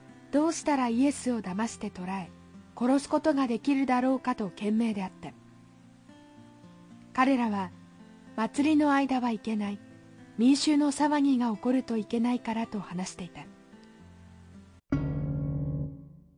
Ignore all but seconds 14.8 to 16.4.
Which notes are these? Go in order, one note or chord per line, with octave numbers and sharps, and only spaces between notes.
F1 D2 D3 C#4